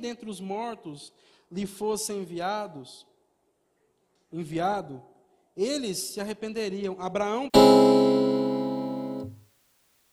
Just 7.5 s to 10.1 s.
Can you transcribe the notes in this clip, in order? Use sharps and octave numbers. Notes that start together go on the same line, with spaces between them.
C#3 G#3 C4 E4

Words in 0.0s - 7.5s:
dentre os mortos lhe fosse enviados, enviado, eles se arrependeriam. Abraão,